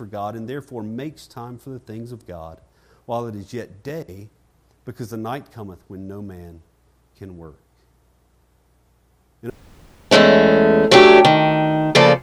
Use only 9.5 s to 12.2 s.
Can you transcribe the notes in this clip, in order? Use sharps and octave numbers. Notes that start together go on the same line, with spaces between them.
E2 G#2 G#3 A3 C#4
F#3 A3 C#4 D4 G4
D#3
D2 C#3 F3 A#3 A4 D5